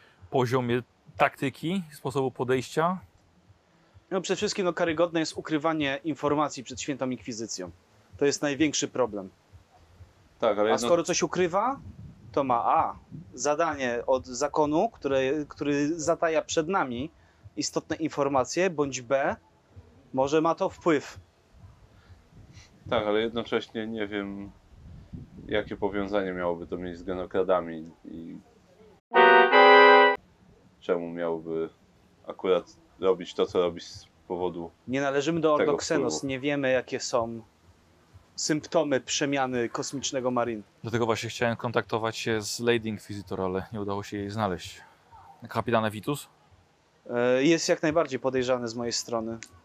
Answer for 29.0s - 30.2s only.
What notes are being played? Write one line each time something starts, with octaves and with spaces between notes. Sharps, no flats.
F#3 A#3 B3 G4 F#5 A#5
C4 G#4 B4 D5 G5 B5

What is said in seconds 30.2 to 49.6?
czemu miałby akurat robić to, co robi z powodu. Nie należymy do Ordoxenos, wpływu. nie wiemy jakie są symptomy przemiany kosmicznego Marin. Dlatego właśnie chciałem kontaktować się z Lady Inquisitor, ale nie udało się jej znaleźć. Kapitana Vitus? E, Jest jak najbardziej podejrzany z mojej strony,